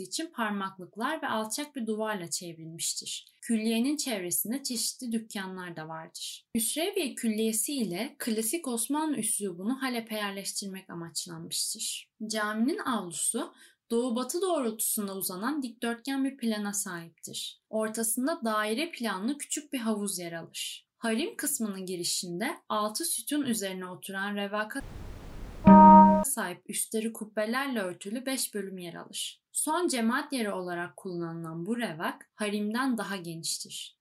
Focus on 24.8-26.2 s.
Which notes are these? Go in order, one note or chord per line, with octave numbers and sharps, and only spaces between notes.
G3 D#4